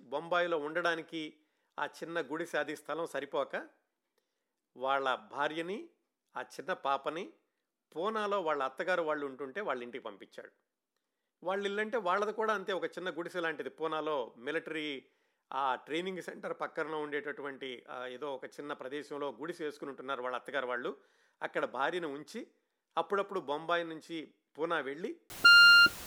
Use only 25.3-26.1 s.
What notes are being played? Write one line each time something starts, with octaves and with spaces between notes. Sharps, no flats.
F6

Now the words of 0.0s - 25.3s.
బొంబాయిలో ఉండడానికి ఆ చిన్న గుడిసె అది స్థలం సరిపోక వాళ్ళ భార్యని ఆ చిన్న పాపని పూనాలో వాళ్ళ అత్తగారు వాళ్ళు ఉంటుంటే వాళ్ళ ఇంటికి పంపించాడు. వాళ్ళ ఇల్లంటే వాళ్ళది కూడా అంతే ఒక చిన్న గుడిసె లాంటిది. పూనాలో మిలిటరీ ఆ ట్రైనింగ్ సెంటర్ పక్కన ఉండేటటువంటి ఏదో ఒక చిన్న ప్రదేశంలో గుడిసె వేసుకుని ఉంటున్నారు వాళ్ళ అత్తగారు వాళ్ళు. అక్కడ భార్యను ఉంచి అప్పుడప్పుడు బొంబాయి నుంచి పూనా వెళ్ళి